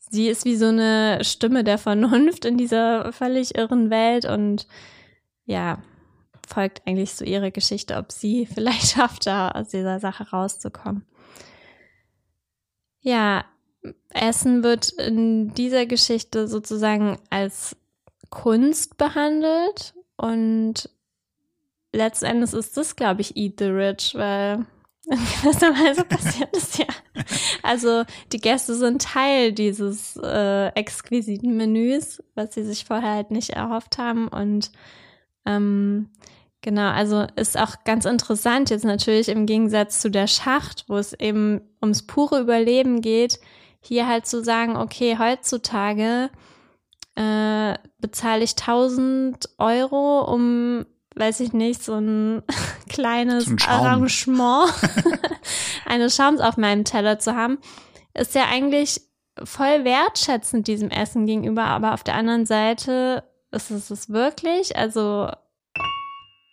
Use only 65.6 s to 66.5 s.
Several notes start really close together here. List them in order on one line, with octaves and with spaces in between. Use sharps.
E7 C#6 F7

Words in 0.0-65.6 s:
Sie ist wie so eine Stimme der Vernunft in dieser völlig irren Welt und ja, folgt eigentlich so ihre Geschichte, ob sie vielleicht schafft, da aus dieser Sache rauszukommen. Ja, Essen wird in dieser Geschichte sozusagen als Kunst behandelt und letztendlich ist das, glaube ich, Eat the Rich, weil gewisserweise passiert es ja. Also die Gäste sind Teil dieses äh, exquisiten Menüs, was sie sich vorher halt nicht erhofft haben. Und ähm, genau, also ist auch ganz interessant jetzt natürlich im Gegensatz zu der Schacht, wo es eben ums pure Überleben geht, hier halt zu sagen, okay, heutzutage äh, bezahle ich 1000 Euro, um weiß ich nicht, so ein kleines so ein Arrangement eines Schaums auf meinem Teller zu haben, ist ja eigentlich voll wertschätzend diesem Essen gegenüber, aber auf der anderen Seite ist es es wirklich, also